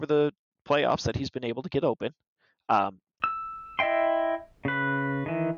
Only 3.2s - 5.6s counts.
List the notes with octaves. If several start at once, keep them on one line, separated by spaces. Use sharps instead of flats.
E6
E4 D#5 E5 G5 C6
C#3 B4
D#3 E3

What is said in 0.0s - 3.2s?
the playoffs that he's been able to get open. Um,